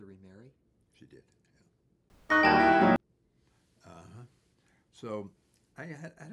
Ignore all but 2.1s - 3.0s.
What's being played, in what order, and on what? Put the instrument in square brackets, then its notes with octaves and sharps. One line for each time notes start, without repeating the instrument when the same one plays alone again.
[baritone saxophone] D#4 [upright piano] C#6 F#6 [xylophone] A#6
[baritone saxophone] D#2 [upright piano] G3 F#4 [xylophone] G5 A5 G#6
[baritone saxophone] E4
[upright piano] A#2 F#3 D#4 [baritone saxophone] F3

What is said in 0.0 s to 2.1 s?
remarry? She did.